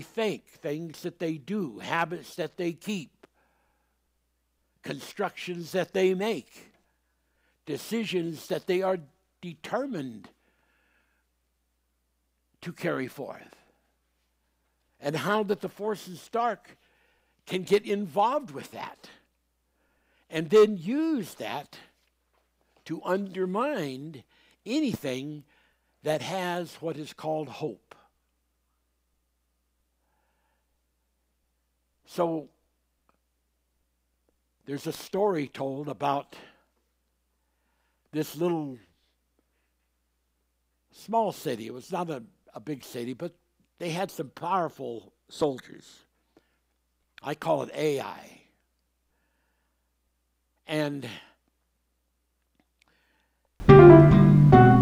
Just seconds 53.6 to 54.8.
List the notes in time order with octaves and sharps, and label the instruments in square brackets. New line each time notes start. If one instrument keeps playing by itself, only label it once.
[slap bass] D3 G3 A#3 [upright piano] G4
[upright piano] F4
E4
[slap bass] D3 G3 A#3
[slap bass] B2 G#3 C4 [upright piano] F#4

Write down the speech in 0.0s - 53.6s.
think, things that they do, habits that they keep, constructions that they make, decisions that they are determined to carry forth and how that the forces dark can get involved with that and then use that to undermine anything that has what is called hope. So there's a story told about this little small city. It was not a, a big city, but they had some powerful soldiers. I call it Ai. And